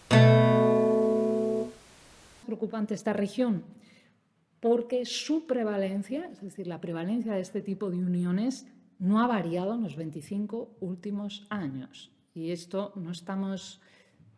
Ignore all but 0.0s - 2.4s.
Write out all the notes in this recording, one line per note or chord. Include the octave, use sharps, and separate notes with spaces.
B2 A3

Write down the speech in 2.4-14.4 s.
preocupante esta región? porque su prevalencia, es decir, la prevalencia de este tipo de uniones, no ha variado en los 25 últimos años. Y esto no estamos,